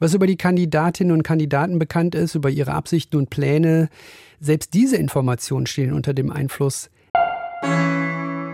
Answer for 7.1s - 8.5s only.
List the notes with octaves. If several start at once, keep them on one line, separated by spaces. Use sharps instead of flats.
F5
E3 C#4 C#5